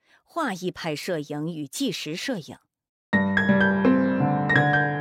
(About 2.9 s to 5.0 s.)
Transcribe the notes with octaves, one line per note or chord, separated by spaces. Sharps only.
G2 A#6
G#6
G3
G6
C4
D3
A#6
D3 G#6
G6